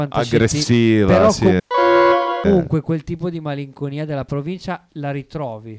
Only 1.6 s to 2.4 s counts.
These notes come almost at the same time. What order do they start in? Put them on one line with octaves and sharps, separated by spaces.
B4 C#5 F4